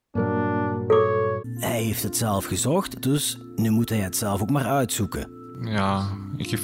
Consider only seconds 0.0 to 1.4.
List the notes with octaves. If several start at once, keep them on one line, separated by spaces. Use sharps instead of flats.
G2 A#2 F#3 A#3 D4 A#4
A4 C#5 D6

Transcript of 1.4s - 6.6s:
hij heeft het zelf gezocht, dus nu moet hij het zelf ook maar uitzoeken. Ja, ik geef